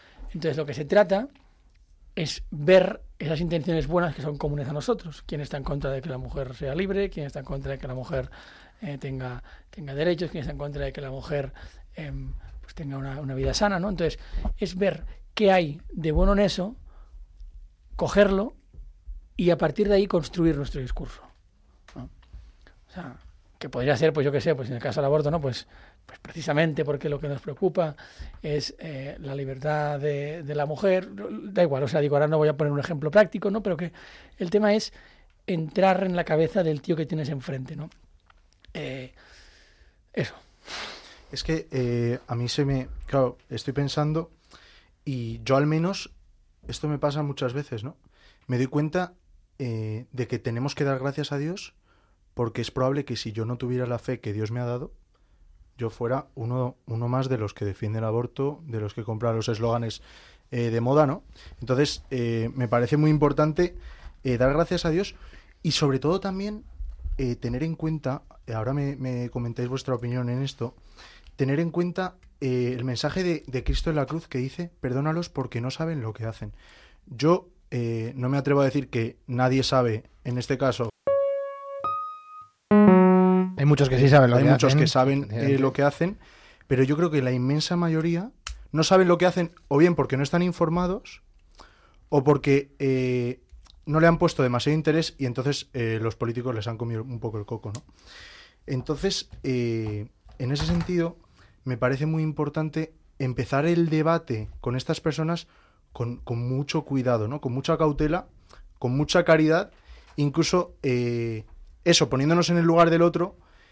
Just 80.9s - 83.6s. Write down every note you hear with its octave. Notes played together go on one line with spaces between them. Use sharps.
C#5
D#6
G#3
F#3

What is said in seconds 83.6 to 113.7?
Hay muchos que sí saben lo hay que muchos hacen. que saben lo que hacen, pero yo creo que la inmensa mayoría no saben lo que hacen o bien porque no están informados o porque eh, no le han puesto demasiado interés y entonces eh, los políticos les han comido un poco el coco, ¿no? Entonces, eh, en ese sentido, me parece muy importante empezar el debate con estas personas con, con mucho cuidado, ¿no? Con mucha cautela, con mucha caridad, incluso eso, poniéndonos en el lugar del otro,